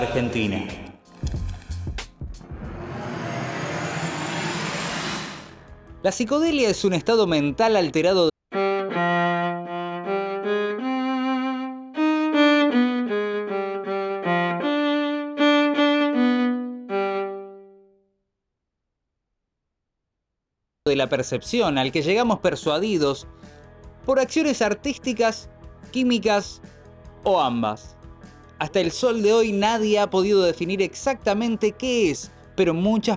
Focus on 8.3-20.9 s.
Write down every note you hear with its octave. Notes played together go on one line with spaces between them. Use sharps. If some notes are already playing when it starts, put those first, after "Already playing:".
G3
F3
F3
G3
G#3
C4
D#4
D4
B3
G#3
G3
G3
F3
D4
D4
D4
B3
G3